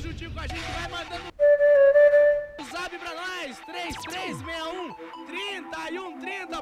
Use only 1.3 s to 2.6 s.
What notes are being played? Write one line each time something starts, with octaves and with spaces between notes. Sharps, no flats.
D5
D5
C#5
D5
D5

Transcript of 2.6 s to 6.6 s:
um zap pra nós. 3361 3130.